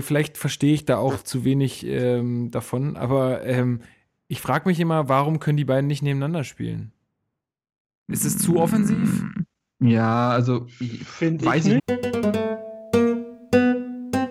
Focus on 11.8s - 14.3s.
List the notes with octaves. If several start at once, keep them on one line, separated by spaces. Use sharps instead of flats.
B3
B3
A#3
G#3
A3
A#3
B3
C4